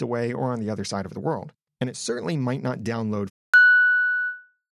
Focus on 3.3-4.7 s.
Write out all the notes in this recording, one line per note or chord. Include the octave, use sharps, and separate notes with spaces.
F#6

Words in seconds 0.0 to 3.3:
away or on the other side of the world. And it certainly might not download